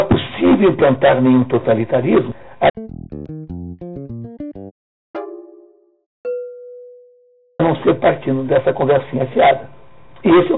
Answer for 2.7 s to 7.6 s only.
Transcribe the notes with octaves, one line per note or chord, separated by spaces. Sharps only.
A3
E1
D2
D#3
F2
F3
C#3
A#2
A#3
D4
G2
E4 F4 G4 G#4 D5
B4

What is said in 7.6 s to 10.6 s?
não ser partindo dessa conversinha fiada. E esse é o